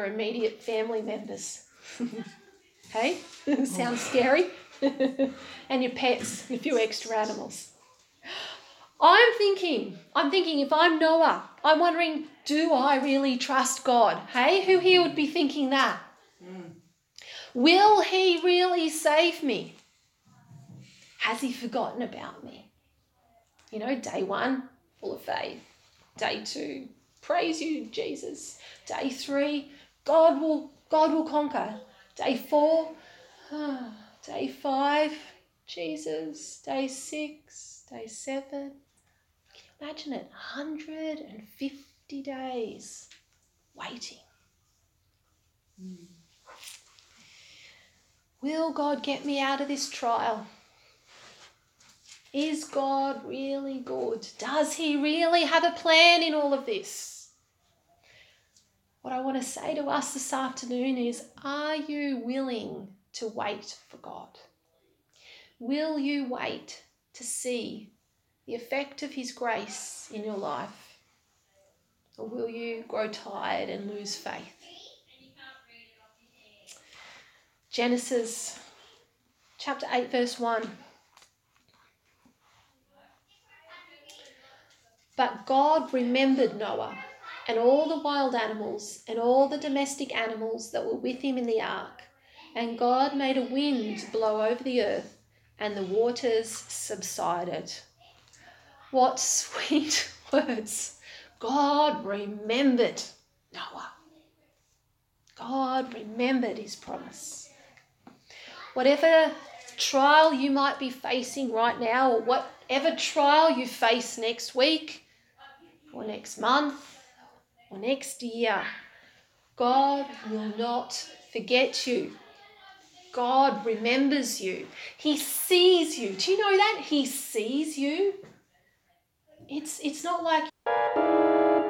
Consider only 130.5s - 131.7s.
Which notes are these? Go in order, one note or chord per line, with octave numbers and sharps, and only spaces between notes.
A#4 B4 D5 F5 G#5
D#4 E4 G#4 D5 F5